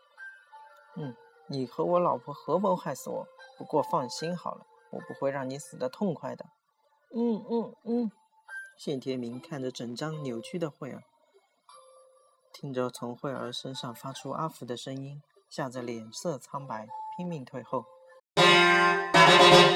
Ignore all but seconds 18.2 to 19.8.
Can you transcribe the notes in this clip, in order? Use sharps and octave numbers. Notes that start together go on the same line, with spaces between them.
F3 G3
E3 F#3
F3 G3
F3 G3
F3 G3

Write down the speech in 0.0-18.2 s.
嗯，你和我老婆合谋害死我。不过放心好了，我不会让你死的痛快的。嗯嗯嗯。谢天明看着整张扭曲的惠儿，听着从惠儿身上发出阿福的声音，吓得脸色苍白，拼命退后。